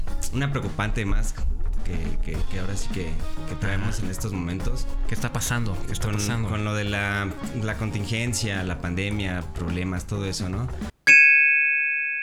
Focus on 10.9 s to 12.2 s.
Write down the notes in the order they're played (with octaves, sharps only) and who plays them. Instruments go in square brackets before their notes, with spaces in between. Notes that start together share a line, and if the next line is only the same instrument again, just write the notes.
[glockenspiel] G#6 C#7 D#7 E7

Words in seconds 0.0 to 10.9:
una preocupante más que, que- que ahora sí que, que traemos en estos momentos. ¿Qué está pasando? ¿Qué está con, pasando? con lo de la, la contingencia, la pandemia, problemas, todo eso, ¿no?